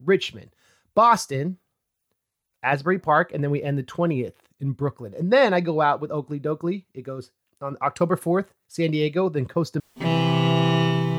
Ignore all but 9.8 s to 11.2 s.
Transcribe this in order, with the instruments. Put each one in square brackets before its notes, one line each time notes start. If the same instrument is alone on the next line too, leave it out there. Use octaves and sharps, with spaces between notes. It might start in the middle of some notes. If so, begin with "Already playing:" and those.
[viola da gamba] C3 E3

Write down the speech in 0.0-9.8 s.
Richmond, Boston, Asbury Park, and then we end the 20th in Brooklyn. And then I go out with Okilly Dokilly. It goes on October 4th, San Diego, then Costa